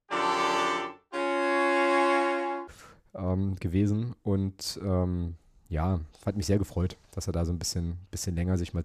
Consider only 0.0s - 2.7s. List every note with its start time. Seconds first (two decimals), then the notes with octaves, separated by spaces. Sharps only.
0.10 F#2 D3 F3 D4 G4 A4
1.13 C#4 F4 F#4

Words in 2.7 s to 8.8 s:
ähm, gewesen. Und ähm, ja, hat mich sehr gefreut, dass er da so ein bisschen, bisschen länger sich mal